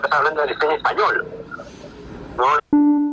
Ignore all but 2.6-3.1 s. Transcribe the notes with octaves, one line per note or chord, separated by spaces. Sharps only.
D4